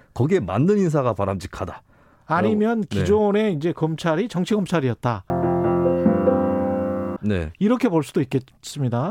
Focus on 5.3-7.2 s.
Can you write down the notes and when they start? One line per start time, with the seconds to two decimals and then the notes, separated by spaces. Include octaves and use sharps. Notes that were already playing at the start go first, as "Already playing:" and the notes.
Already playing: F2 C3 F4
5.43 F2
5.64 F2
5.85 C4
6.06 G2
6.27 C4